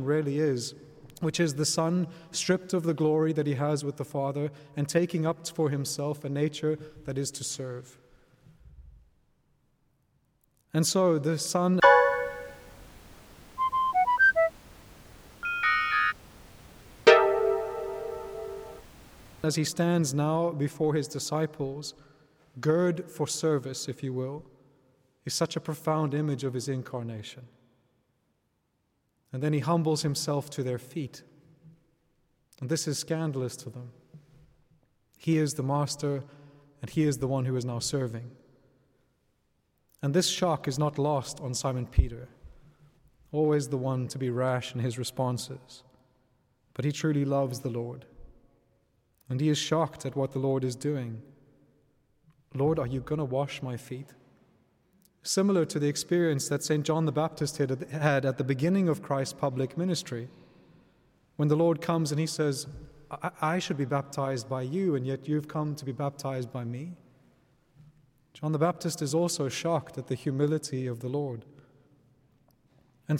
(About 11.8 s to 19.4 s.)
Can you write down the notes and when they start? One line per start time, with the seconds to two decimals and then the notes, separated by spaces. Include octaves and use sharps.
11.82 B4 C#5 G#5 C#6 F#6 A6
13.58 C6
13.72 C6
13.94 F#5
14.06 B5
14.19 G6
14.36 E5
15.43 F6 D#7
15.63 D#6 E6 F#6 A#6 C#7 D7
15.91 D#6 G#6 A6 D7
17.07 G4 A4 A#4 D#5 E5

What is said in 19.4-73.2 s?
as he stands now before his disciples, gird for service, if you will, is such a profound image of his incarnation. And then he humbles himself to their feet and this is scandalous to them. He is the master, and he is the one who is now serving. And this shock is not lost on Simon Peter. always the one to be rash in his responses. But he truly loves the Lord. And he is shocked at what the Lord is doing. Lord, are you going to wash my feet? Similar to the experience that St. John the Baptist had at the beginning of Christ's public ministry, when the Lord comes and he says, I, I should be baptized by you, and yet you've come to be baptized by me. John the Baptist is also shocked at the humility of the Lord. And